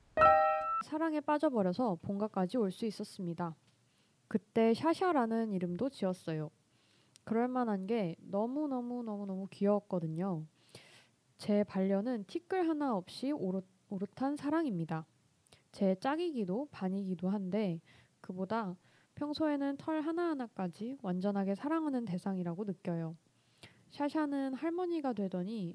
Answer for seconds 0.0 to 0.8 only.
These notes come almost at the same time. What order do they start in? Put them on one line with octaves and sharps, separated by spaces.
D#5 E6 G5